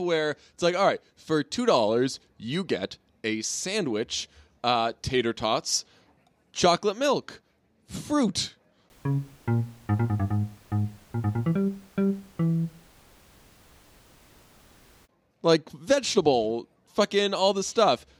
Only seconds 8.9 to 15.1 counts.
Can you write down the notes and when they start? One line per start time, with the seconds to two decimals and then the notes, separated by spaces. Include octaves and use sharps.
9.05 C#3
9.48 A#2
9.89 G#2
9.99 A#2
10.10 G#2
10.20 G2
10.30 G#2
10.72 G#2
11.14 A#2
11.24 G#2
11.35 A#2
11.46 E3
11.55 G3
11.98 G3
12.39 E3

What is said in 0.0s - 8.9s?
where it's like all right for two dollars you get a sandwich uh, tater tots chocolate milk fruit